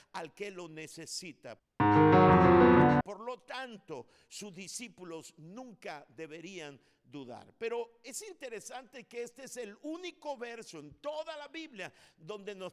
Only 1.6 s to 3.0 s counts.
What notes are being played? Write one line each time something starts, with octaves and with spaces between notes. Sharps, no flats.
G#2
D#3
F#3
F2
F3
B3
D3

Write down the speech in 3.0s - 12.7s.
Por lo tanto, sus discípulos nunca deberían dudar. Pero es interesante que este es el único verso en toda la Biblia donde nos